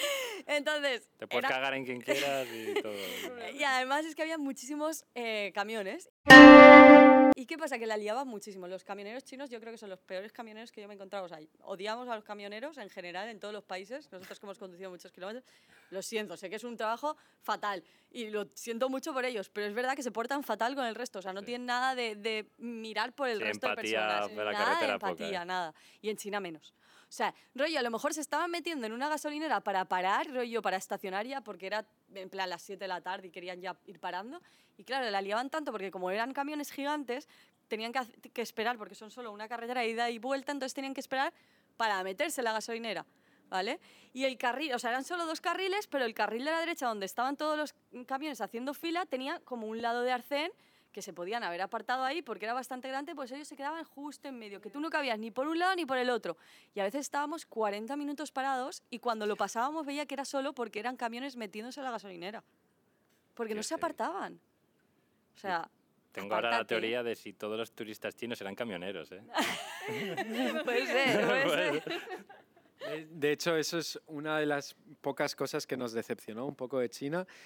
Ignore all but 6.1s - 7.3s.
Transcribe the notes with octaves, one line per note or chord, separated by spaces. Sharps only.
C4 D4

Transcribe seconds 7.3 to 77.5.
¿Y qué pasa? Que la liaban muchísimo. Los camioneros chinos yo creo que son los peores camioneros que yo me he encontrado. O sea, odiamos a los camioneros en general en todos los países. Nosotros que hemos conducido muchos kilómetros, lo siento, sé que es un trabajo fatal y lo siento mucho por ellos, pero es verdad que se portan fatal con el resto. O sea, no tienen nada de, de mirar por el Sí, resto empatía de personas. de la nada de carretera poca, empatía, ¿eh? nada. Y en China menos. O sea, rollo, a lo mejor se estaban metiendo en una gasolinera para parar, rollo, para estacionar ya, porque era en plan las 7 de la tarde y querían ya ir parando. Y claro, la liaban tanto porque como eran camiones gigantes, tenían que, esperar, porque son solo una carretera ida y vuelta, entonces tenían que esperar para meterse en la gasolinera. ¿Vale? Y el carril, o sea, eran solo dos carriles, pero el carril de la derecha, donde estaban todos los camiones haciendo fila, tenía como un lado de arcén que se podían haber apartado ahí porque era bastante grande, pues ellos se quedaban justo en medio, que tú no cabías ni por un lado ni por el otro. Y a veces estábamos 40 minutos parados y cuando lo pasábamos veía que era solo porque eran camiones metiéndose en la gasolinera. Porque no se apartaban. O sea... Tengo ahora la teoría de si todos los turistas chinos eran camioneros, ¿eh? Puede ser, puede ser. Eh, De hecho, eso es una de las pocas cosas que nos decepcionó un poco de China,